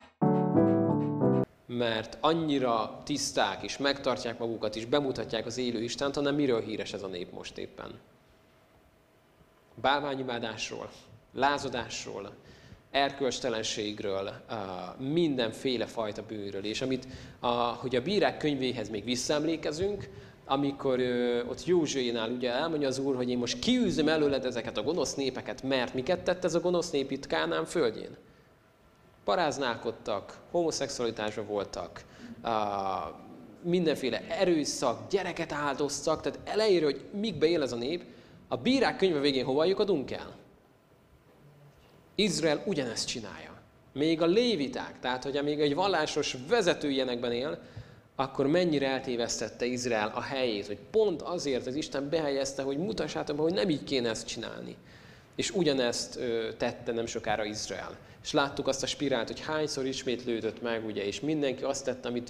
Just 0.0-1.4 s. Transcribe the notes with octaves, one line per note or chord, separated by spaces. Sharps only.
D3 F#3 A3
A2 G3 B3 E4
D3 A3 D4
C3 G3 B3 E4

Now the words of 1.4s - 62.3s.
mert annyira tiszták és megtartják magukat és bemutatják az élő Istent, hanem miről híres ez a nép most éppen? Bálványimádásról, lázadásról, erkölcstelenségről, mindenféle fajta bűnről. És amit, a, hogy a bírák könyvéhez még visszaemlékezünk, amikor ö, ott Józsuénál ugye elmondja az Úr, hogy én most kiűzöm előled ezeket a gonosz népeket, mert miket tett ez a gonosz nép itt Kánán földjén? Paráználkodtak, homoszexualitásban voltak, a, mindenféle erőszak, gyereket áldoztak, tehát elejére, hogy mikbe él ez a nép, a bírák könyve végén hova lyukadunk el? Izrael ugyanezt csinálja. Még a léviták, tehát hogy még egy vallásos vezető ilyenekben él, akkor mennyire eltévesztette Izrael a helyét, hogy pont azért az Isten behelyezte, hogy mutassátok hogy nem így kéne ezt csinálni. És ugyanezt ö, tette nem sokára Izrael. És láttuk azt a spirált, hogy hányszor ismétlődött meg, ugye, és mindenki azt tette, amit